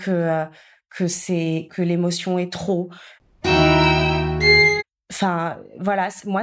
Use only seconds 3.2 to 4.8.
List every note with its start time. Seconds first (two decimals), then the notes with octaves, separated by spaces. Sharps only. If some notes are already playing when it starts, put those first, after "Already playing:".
3.44 D#2 D#4 E4 F#4 G5 E6
4.40 G#4 C7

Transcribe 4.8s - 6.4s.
Enfin, voilà, moi,